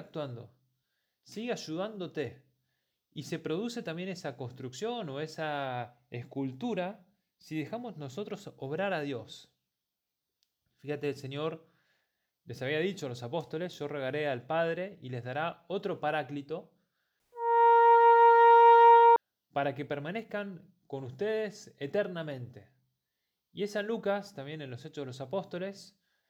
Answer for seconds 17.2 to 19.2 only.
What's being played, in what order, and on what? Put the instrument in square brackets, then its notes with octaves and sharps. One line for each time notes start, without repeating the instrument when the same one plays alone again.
[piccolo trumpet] A#4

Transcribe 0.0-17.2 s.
actuando, sigue ayudándote. Y se produce también esa construcción o esa escultura si dejamos nosotros obrar a Dios. Fíjate, el Señor les había dicho a los apóstoles, yo regaré al Padre y les dará otro paráclito